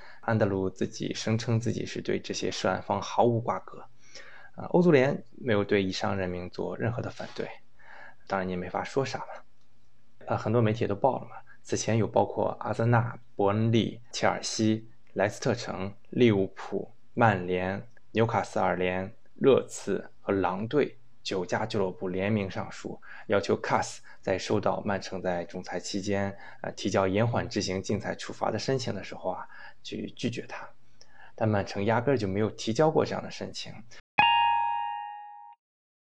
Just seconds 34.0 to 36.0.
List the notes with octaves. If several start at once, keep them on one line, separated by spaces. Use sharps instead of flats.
G#5 A#5